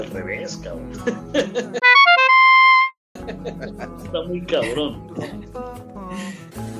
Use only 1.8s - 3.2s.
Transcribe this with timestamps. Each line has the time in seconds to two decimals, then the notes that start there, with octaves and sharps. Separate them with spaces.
1.84 B4
1.95 C#6
2.06 F5
2.18 C5
2.29 C6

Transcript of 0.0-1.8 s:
al revés, cabrón.